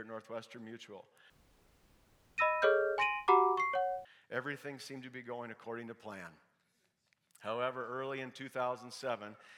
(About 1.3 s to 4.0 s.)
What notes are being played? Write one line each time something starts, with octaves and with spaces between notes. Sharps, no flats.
D#5 B5 E6 A#6 D#7
G#4 A4 C#5 D#5 F6 G6
G#5 C6 A#6 D7 D#7 F#7
F#4 G4 F#5 A#5 B5 D6
C#6 C7
C#5 F#5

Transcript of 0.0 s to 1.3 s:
at Northwestern Mutual.